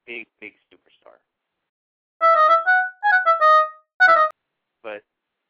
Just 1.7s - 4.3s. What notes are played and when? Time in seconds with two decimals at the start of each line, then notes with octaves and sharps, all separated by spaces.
2.22 E5
2.35 D#5
2.49 E5
2.67 F#5
3.04 G#5
3.11 F#5
3.26 E5
3.41 D#5
4.00 F#5
4.08 E5
4.16 D#5